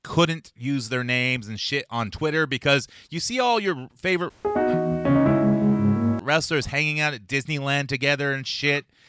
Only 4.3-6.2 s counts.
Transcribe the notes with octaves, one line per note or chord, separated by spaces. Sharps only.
G#4
B3 D#4 F#4
E3
D#2
C#3 C#4
D#4
G#3 C#4 E4
G#3
G#3
G#2
A#3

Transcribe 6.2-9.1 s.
wrestlers hanging out at Disneyland together and shit,